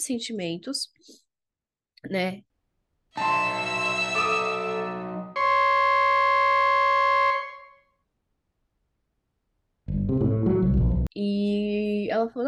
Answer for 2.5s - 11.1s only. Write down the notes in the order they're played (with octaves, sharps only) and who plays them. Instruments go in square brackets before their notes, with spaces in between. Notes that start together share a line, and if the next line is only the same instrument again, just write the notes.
[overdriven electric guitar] F#3 D#4 [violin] E5 E6 [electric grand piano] A5 C6
[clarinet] A4 [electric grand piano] D6 D#6
[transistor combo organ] C#5 C6
[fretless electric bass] G1
C3
A2
F#3
C2
A#1
B1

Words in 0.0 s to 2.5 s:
sentimentos né?